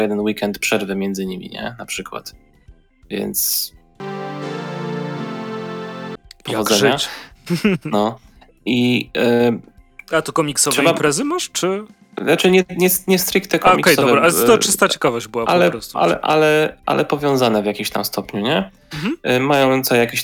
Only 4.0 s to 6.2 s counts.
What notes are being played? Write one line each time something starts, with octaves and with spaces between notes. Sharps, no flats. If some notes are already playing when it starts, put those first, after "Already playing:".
Already playing: D3 G3 C4 G4
D3 F3 A#3 A4
C3 F3 A3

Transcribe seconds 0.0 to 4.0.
jeden weekend przerwy między nimi, nie? Na przykład. Więc